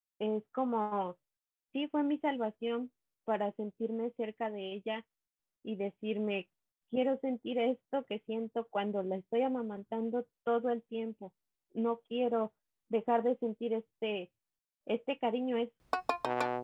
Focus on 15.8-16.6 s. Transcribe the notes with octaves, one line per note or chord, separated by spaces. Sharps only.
F#4
F4
B2 D#4
D4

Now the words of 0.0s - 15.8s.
Es como, sí, fue mi salvación para sentirme cerca de ella y decirme, quiero sentir esto que siento cuando la estoy amamantando todo el tiempo. No quiero dejar de sentir este este cariño es